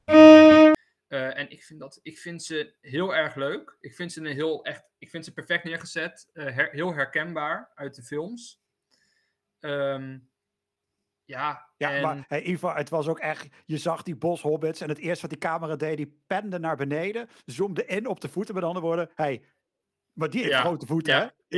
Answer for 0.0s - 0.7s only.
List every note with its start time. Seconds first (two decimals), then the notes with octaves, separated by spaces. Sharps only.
0.11 D#4